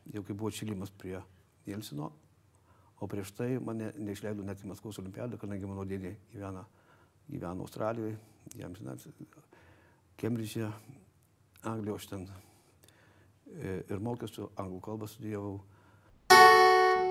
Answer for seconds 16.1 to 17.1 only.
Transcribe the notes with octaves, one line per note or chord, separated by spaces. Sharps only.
F#4 A4